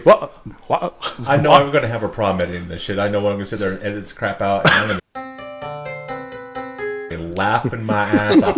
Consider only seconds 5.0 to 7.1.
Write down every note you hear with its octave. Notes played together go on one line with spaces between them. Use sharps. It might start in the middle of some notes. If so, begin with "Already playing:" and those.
C4
D5
D3 D5
C5
C4 B4
B4
C4 B4
G#4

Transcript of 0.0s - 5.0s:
What? What? I know I'm going to have a problem editing this shit. I know I'm going to sit there and edit this crap out, and I'm going